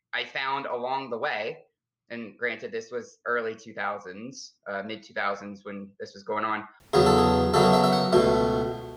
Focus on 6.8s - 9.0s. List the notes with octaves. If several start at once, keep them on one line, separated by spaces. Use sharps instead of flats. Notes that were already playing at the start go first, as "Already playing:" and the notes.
E2 C#3 F#3 B3 G#4
A4
G#4
F#2 C#3 F#3 B3 A4
G#4
E5
E5
F#5
C#2 B2 A3